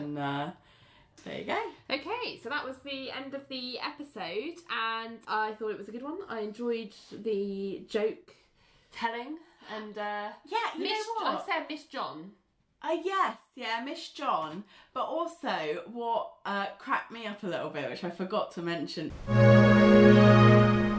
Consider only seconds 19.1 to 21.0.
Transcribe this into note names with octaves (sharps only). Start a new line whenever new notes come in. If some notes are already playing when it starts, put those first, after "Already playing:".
A#2 G#3 C#5
D#5